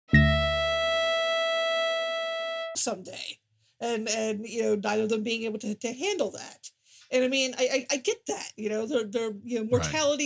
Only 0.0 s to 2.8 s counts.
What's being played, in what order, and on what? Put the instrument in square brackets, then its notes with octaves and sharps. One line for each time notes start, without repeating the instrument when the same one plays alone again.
[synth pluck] D2 A#6 E7 [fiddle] E5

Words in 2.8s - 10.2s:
someday, and and you know neither of them being able to to handle that. And I mean, I I, I get that. You know, their their you know mortality